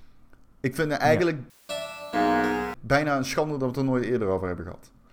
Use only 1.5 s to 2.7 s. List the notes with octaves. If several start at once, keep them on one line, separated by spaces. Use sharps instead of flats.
D4 E5
B1 G#2 A#3
A#4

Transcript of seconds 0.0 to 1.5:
Ik vind het eigenlijk ja.